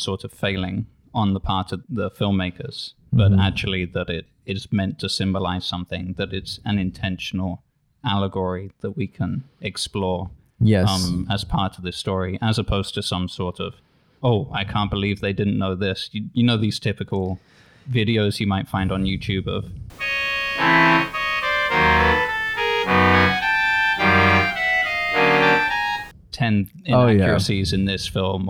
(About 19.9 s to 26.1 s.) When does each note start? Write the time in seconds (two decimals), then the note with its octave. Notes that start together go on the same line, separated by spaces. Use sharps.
20.00 C#5 D#5
20.56 C#3 E3 A3 C4 E4
21.13 C#5 D#5
21.42 C5 D5
21.70 D#2 D#3 F#3 A#3 A#4 C5
21.98 A4 B4
22.27 A4
22.56 G#4 A#4
22.85 F#2 C#3 F#3 B3 D#4
23.13 F#5 G#5
23.41 G5 A5
23.98 F#2 D#3 G3 F5 G5
24.55 E5 F#5
24.84 D#5 F5
25.13 D3 F#3 A#3 C#4
25.41 G5 A5
25.69 G#5 A#5